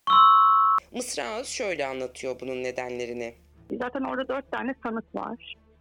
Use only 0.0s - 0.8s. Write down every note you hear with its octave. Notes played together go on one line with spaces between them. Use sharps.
C6 C#6 E6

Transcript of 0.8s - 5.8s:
Mısra Öz şöyle anlatıyor bunun nedenlerini. Zaten orada dört tane sanık var.